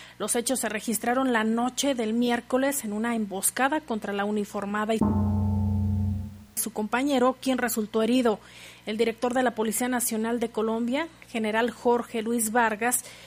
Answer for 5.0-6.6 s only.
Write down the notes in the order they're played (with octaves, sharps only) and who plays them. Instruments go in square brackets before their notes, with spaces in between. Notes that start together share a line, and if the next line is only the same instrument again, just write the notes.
[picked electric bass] C2 F#2 G#3 A3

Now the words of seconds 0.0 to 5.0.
Los hechos se registraron la noche del miércoles en una emboscada contra la uniformada y